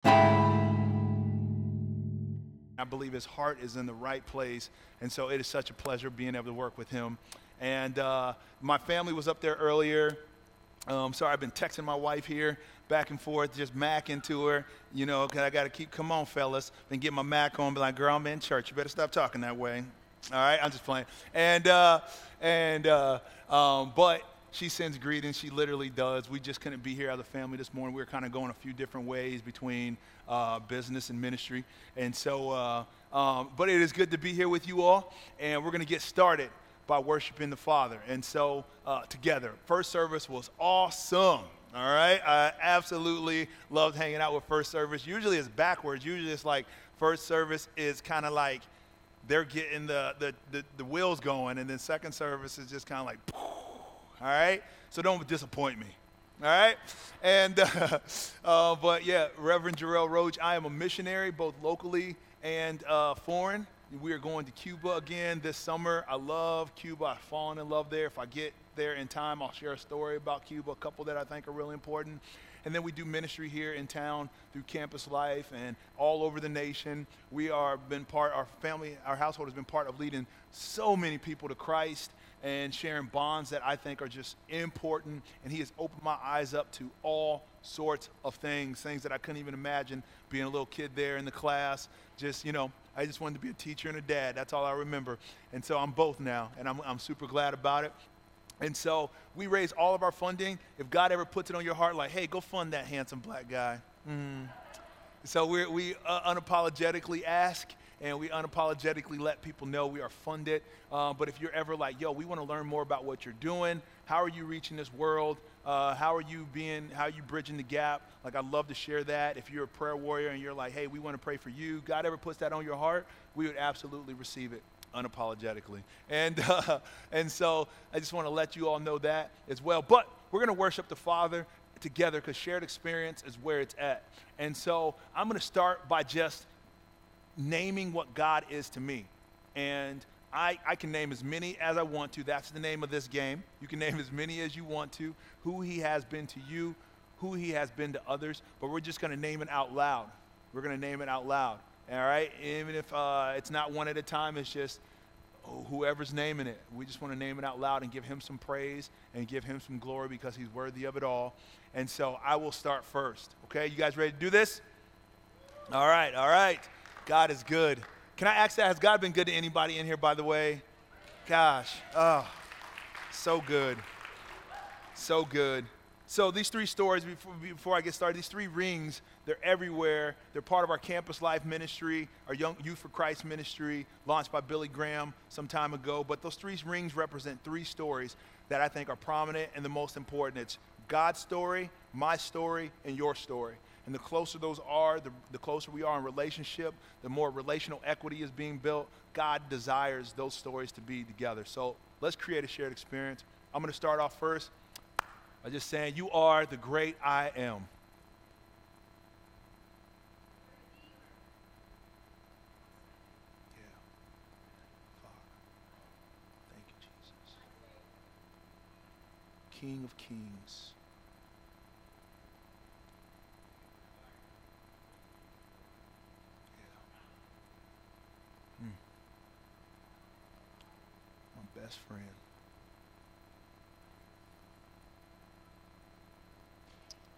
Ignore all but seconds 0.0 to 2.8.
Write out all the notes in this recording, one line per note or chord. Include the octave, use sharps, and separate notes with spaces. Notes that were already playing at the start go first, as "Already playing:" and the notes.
D2 G#2 E4 F#5 G5 B5